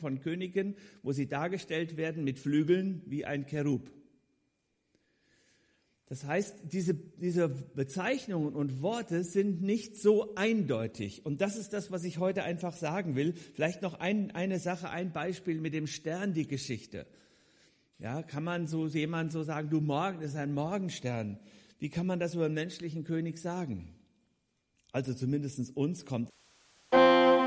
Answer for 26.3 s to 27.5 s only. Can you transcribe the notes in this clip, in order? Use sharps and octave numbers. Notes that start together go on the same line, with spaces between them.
F3 C4